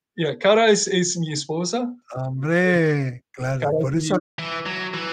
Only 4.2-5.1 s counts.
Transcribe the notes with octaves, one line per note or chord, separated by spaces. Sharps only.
E3
F#3
E3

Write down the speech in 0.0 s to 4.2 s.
Yeah, Cara es, es, mi esposa. Hombre, claro, Cara por eso mi...